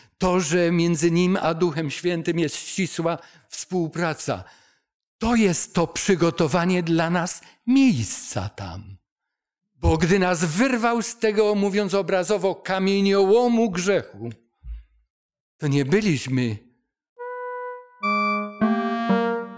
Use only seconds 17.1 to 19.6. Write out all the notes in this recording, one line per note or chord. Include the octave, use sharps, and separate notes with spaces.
B4
G#3 D6
A3 A#3 G4
G3 A#4